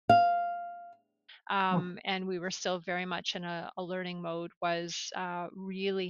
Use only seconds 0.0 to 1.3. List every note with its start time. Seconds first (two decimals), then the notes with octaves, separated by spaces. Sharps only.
0.09 F5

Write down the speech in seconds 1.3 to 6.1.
um, and we were still very much in a, a learning mode, was uh, really